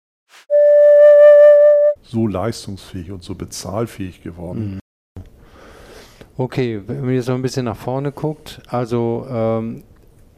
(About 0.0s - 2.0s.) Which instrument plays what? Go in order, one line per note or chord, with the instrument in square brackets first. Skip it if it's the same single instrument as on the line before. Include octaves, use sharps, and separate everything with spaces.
[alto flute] D5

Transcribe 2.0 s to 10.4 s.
so leistungsfähig und so bezahlfähig geworden. Mhm. Okay, wenn man jetzt noch ein bisschen nach vorne guckt, also ähm,